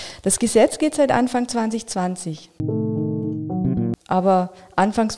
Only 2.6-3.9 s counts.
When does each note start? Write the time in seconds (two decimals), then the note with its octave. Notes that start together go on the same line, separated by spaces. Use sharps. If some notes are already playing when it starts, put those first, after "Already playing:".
Already playing: A2 C3 D#3
2.68 A3
2.95 D#3
3.22 D#3
3.50 F#3
3.65 C3
3.77 A#2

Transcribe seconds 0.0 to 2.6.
das Gesetz geht seit Anfang 2020.